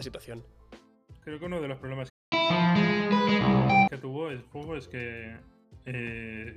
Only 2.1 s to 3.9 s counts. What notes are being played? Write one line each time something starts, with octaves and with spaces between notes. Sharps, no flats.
E4
F3
G#3
B4
G#3
C2
G5